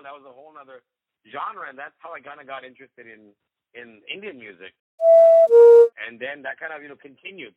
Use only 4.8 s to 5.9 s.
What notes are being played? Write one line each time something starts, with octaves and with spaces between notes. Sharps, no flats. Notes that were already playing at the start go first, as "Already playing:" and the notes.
E5
A#4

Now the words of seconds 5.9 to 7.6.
And then that kind of you know continued.